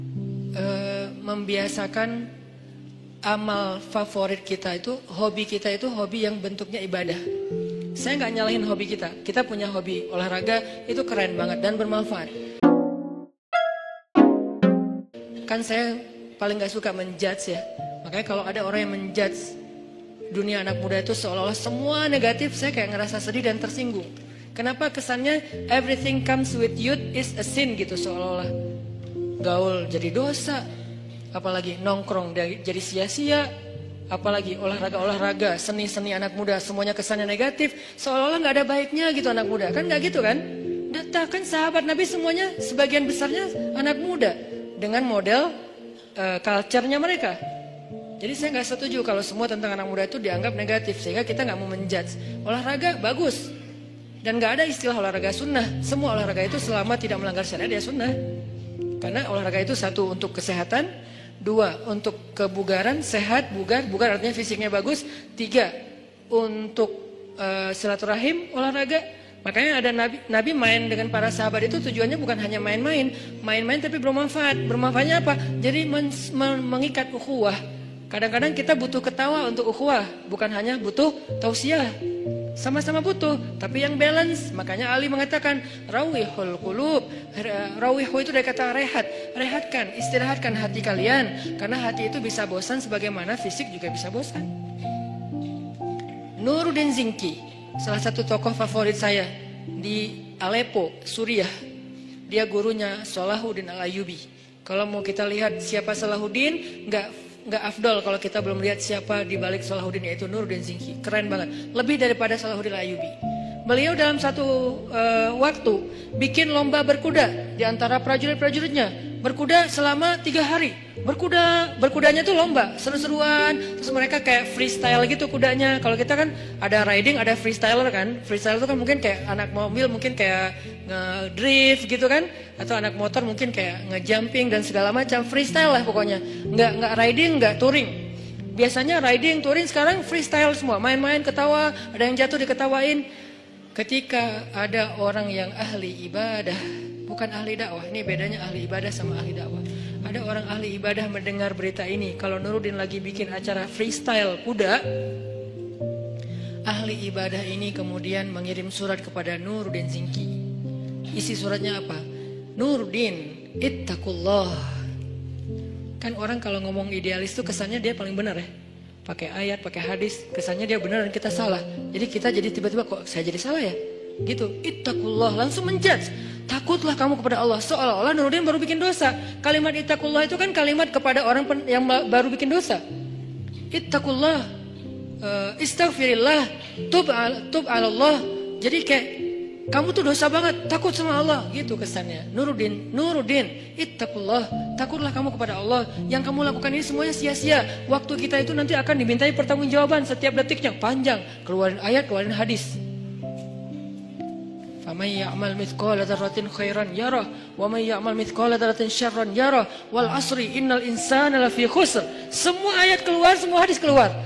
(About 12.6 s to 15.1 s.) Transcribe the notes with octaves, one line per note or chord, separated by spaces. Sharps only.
F3 B3 C#4 D4
E5 F5 G#6
G#3 B3 C#4 D#4 F4 F#4
F#3 G#3 C4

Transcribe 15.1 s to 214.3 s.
Kan saya paling nggak suka menjudge ya. Makanya kalau ada orang yang menjudge dunia anak muda itu seolah-olah semua negatif, saya kayak ngerasa sedih dan tersinggung. Kenapa kesannya everything comes with youth is a sin gitu seolah-olah gaul jadi dosa, apalagi nongkrong jadi sia-sia, apalagi olahraga-olahraga, seni-seni anak muda, semuanya kesannya negatif, seolah-olah nggak ada baiknya gitu anak muda, kan nggak gitu kan? Data kan sahabat Nabi semuanya sebagian besarnya anak muda dengan model uh, culture-nya mereka. Jadi saya nggak setuju kalau semua tentang anak muda itu dianggap negatif sehingga kita nggak mau menjudge. Olahraga bagus dan nggak ada istilah olahraga sunnah. Semua olahraga itu selama tidak melanggar syariat ya sunnah. Karena olahraga itu satu untuk kesehatan, Dua, untuk kebugaran, sehat, bugar. Bugar artinya fisiknya bagus. Tiga, untuk uh, silaturahim, olahraga. Makanya ada Nabi, Nabi main dengan para sahabat itu tujuannya bukan hanya main-main. Main-main tapi bermanfaat. Bermanfaatnya apa? Jadi men, men, mengikat ukhuwah. Kadang-kadang kita butuh ketawa untuk ukhuwah. Bukan hanya butuh tausiah. Sama-sama butuh, tapi yang balance. Makanya Ali mengatakan rawihul qulub. Rawihu itu dari kata rehat. Rehatkan, istirahatkan hati kalian karena hati itu bisa bosan sebagaimana fisik juga bisa bosan. Nuruddin Zinki, salah satu tokoh favorit saya di Aleppo, Suriah. Dia gurunya Salahuddin Al-Ayyubi. Kalau mau kita lihat siapa Salahuddin, nggak nggak afdol kalau kita belum lihat siapa di balik Salahuddin yaitu Nuruddin Zinki. Keren banget. Lebih daripada Salahuddin Ayubi. Beliau dalam satu uh, waktu bikin lomba berkuda di antara prajurit-prajuritnya. Berkuda selama tiga hari. Berkuda, berkudanya tuh lomba, seru-seruan. Terus mereka kayak freestyle gitu kudanya. Kalau kita kan ada riding, ada freestyler kan. Freestyle itu kan mungkin kayak anak mobil, mungkin kayak ngedrift gitu kan? Atau anak motor mungkin kayak ngejumping dan segala macam. Freestyle lah pokoknya. Nggak nggak riding nggak touring. Biasanya riding touring sekarang freestyle semua. Main-main ketawa ada yang jatuh diketawain. Ketika ada orang yang ahli ibadah bukan ahli dakwah ini bedanya ahli ibadah sama ahli dakwah. Ada orang ahli ibadah mendengar berita ini kalau Nuruddin lagi bikin acara freestyle kuda ahli ibadah ini kemudian mengirim surat kepada Nuruddin Zinki Isi suratnya apa? Nurdin, ittaqullah. Kan orang kalau ngomong idealis tuh kesannya dia paling benar ya. Pakai ayat, pakai hadis, kesannya dia benar dan kita salah. Jadi kita jadi tiba-tiba kok saya jadi salah ya? Gitu. Ittaqullah, langsung menjudge. Takutlah kamu kepada Allah. Seolah-olah Nurdin baru bikin dosa. Kalimat ittaqullah itu kan kalimat kepada orang yang baru bikin dosa. Ittaqullah. Uh, istaghfirillah. Tub, al, tub Allah. Jadi kayak kamu tuh dosa banget, takut sama Allah, gitu kesannya. Nuruddin, Nuruddin, ittaqullah, takutlah kamu kepada Allah. Yang kamu lakukan ini semuanya sia-sia. Waktu kita itu nanti akan dimintai pertanggungjawaban setiap detiknya, panjang. Keluarin ayat, keluarin hadis. Faman ya'mal mithqala dzarratin khairan yarah wa man ya'mal mithqala dzarratin syarran yarah wal asri innal insana lafi khusr. Semua ayat keluar, semua hadis keluar.